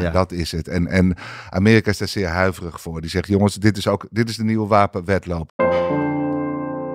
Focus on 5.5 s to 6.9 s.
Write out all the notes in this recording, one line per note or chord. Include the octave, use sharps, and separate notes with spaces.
F2 C5
D3